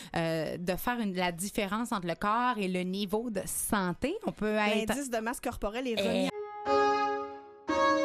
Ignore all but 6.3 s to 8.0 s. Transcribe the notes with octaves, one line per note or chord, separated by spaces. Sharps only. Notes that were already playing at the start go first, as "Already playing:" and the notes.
Already playing: G#4
C#4 G#4
D#4 C#5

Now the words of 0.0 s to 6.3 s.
euh, de faire une, la différence entre le corps et le niveau de santé. On peut être... L'indice de masse corporelle est remis